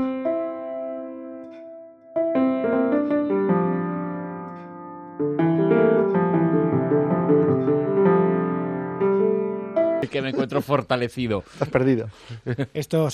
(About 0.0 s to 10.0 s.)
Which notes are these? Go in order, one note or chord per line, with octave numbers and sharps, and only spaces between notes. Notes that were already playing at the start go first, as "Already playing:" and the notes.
Already playing: C4
E4
E4
C4
A#3
C4
D4
D4
G3
F3
D3
E3
G3
A#3
A3
G3
F3
E3
D3
C3
D3
F3
D3
D3
C3
D3
G3
G3
F3
G3
A3
E4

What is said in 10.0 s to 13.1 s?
Que, me encuentro fortalecido. Estás perdido. Estos